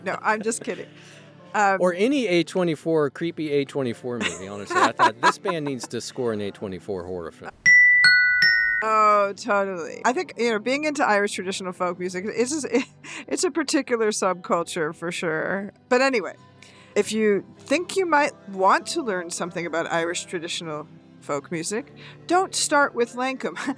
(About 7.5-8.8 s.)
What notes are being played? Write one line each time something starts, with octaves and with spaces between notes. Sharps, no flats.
B6
F#6
A#6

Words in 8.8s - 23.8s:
Oh, totally. I think you know, being into Irish traditional folk music, it's just, it's a particular subculture for sure. But anyway, if you think you might want to learn something about Irish traditional folk music, don't start with Lankum.